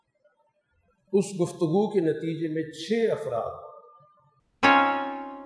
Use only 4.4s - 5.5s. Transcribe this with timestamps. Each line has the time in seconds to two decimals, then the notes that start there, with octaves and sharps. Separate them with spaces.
4.63 C4 C#4 D#4 F4 C#5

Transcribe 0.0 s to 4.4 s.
اس گفتگو کے نتیجے میں چھ افراد